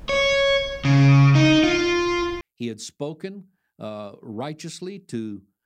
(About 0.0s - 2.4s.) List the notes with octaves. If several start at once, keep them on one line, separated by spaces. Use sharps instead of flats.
C#5
C#3
D#4
F4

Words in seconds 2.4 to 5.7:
He had spoken uh, righteously to